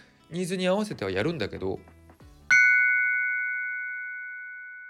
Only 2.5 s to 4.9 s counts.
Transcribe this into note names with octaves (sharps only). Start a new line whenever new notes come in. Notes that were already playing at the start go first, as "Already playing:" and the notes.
F#6 C7 C#7